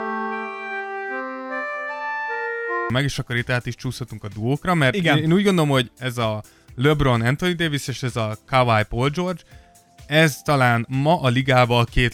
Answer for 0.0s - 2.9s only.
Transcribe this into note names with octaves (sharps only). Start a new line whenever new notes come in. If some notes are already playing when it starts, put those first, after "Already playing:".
Already playing: A3 G4
G5
G4
C4
D5
A5
A#4
F4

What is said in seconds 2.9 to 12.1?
meg, és akkor itt át is csúszhatunk a duókra, mert Igen. én úgy gondolom, hogy ez a LeBron Anthony Davis és ez a Kawhi Paul George, ez talán ma a ligában a két